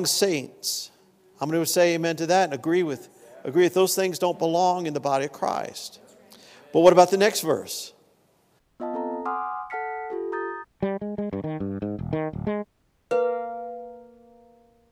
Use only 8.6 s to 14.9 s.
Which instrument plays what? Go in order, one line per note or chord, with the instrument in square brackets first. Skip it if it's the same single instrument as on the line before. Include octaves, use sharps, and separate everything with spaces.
[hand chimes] B3 F4 D#5 F5 A5
C4 A4 A#5
F#5 G#5 C6 D6 D#6 F6
A4 F#5 A5 F6 B6 C#7
F4 G4 A4
A#5 D#6 G6 A6
[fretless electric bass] G3
G#3
G#3
G2
D#3
G2
G#2
E1
D#3
D1
G#3
[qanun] A#3 [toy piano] B4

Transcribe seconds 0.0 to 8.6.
saints. How many would say amen to that and agree with, agree with those things don't belong in the body of Christ? But what about the next verse?